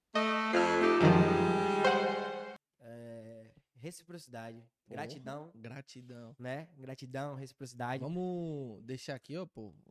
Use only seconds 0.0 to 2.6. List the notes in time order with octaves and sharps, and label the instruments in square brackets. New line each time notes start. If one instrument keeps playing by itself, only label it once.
[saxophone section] A3 [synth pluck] D#5
[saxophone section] F2 [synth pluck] F6 C7
[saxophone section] A3 D#4 G4
[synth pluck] F#2 D#3 F3 [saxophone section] G3 G#3
[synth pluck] C5 F#5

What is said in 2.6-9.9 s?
é, reciprocidade, Porra, gratidão, Gratidão. né? Gratidão, reciprocidade. Vamos deixar aqui, ó, pô,